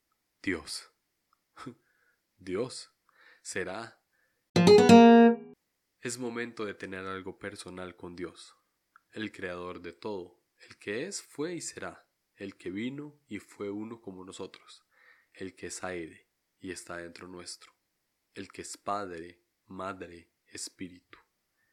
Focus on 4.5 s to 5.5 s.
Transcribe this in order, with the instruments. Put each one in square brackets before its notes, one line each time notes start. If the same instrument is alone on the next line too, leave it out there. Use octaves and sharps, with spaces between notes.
[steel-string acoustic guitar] F3
G#4
B3
A#3